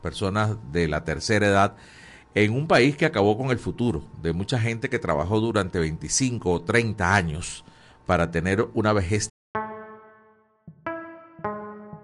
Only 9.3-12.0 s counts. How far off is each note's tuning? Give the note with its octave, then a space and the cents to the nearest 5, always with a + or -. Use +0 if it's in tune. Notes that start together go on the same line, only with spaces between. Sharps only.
A3 -25
E4 +0
G#3 +10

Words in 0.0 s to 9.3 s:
personas de la tercera edad, en un país que acabó con el futuro de mucha gente que trabajó durante 25 o 30 años para tener una vejez